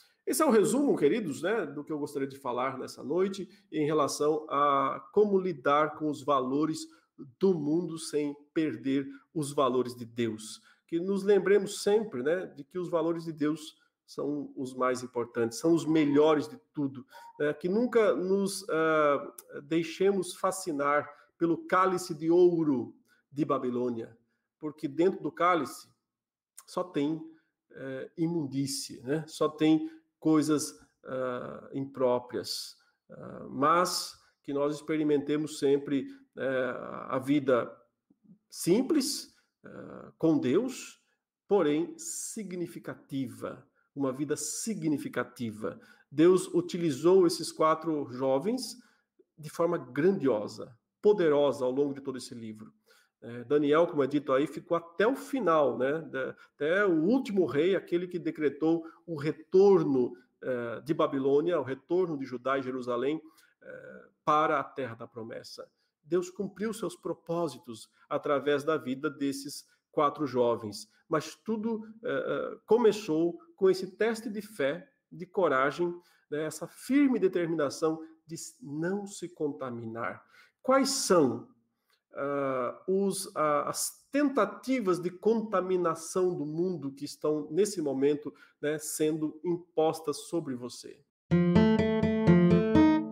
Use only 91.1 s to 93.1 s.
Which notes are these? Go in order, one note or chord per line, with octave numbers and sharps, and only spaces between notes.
F3
A3
A3
A3
F3
A3
D#4